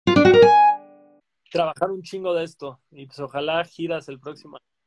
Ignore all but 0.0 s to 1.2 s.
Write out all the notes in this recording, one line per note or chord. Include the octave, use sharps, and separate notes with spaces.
F4
D4
F#4
A#4
G#5